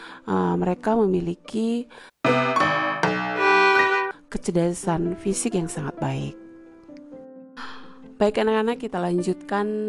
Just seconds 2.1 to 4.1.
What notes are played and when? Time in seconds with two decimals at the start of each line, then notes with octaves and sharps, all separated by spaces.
2.24 C3 B3
2.56 G#1 C#6
3.03 B1
3.37 G4 B4
3.75 F#6 A#6